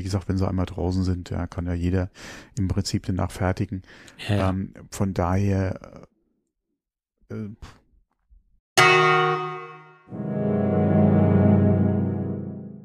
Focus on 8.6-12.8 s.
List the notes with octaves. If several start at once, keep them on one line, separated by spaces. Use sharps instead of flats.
D#3 F#4
G2 C3 D#3 E3 F#3 G#3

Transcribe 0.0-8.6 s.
gesagt, wenn sie einmal draußen sind, ja, kann ja jeder im Prinzip den nachfertigen. Ja. Ähm, von daher, äh,